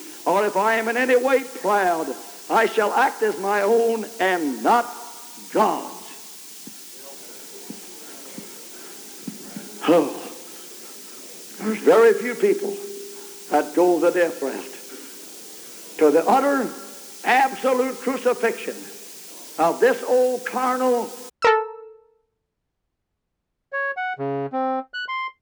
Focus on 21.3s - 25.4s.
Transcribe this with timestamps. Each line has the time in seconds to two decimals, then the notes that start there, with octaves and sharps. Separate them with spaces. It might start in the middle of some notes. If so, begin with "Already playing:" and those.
21.42 A4 A#4 E6
23.73 C#5
23.97 F#5
24.18 C#3
24.52 C4
24.94 F#6
25.08 C6